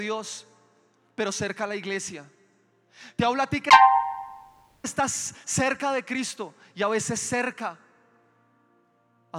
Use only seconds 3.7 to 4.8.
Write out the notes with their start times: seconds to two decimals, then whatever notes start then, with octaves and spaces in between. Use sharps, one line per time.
3.71 G5 A5 A#5 C6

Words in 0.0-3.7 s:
Dios, pero cerca a la iglesia. Te hablo a ti que